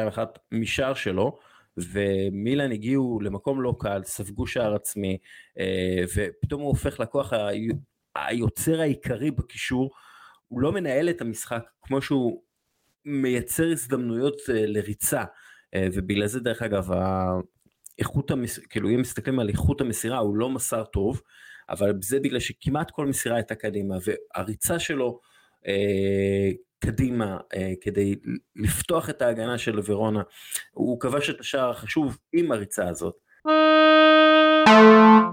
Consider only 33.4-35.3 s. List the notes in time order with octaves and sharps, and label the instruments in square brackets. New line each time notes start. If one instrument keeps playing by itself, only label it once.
[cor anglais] D#4
[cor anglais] F3 [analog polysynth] A3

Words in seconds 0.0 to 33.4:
2-1 משער שלו ומילן הגיעו למקום לא קל, ספגו שער עצמי, אה, ופתאום הוא הופך לכוח היוצר העיקרי בקישור, הוא לא מנהל את המשחק כמו שהוא מייצר הזדמנויות אה, לריצה, אה, ובגלל זה דרך אגב, איכות המס... כאילו אם מסתכלים על איכות המסירה הוא לא מסר טוב, אבל זה בגלל שכמעט כל מסירה הייתה קדימה, והריצה שלו קדימה אה, כדי לפתוח את ההגנה של ורונה. הוא כבש את השער החשוב עם הריצה הזאת,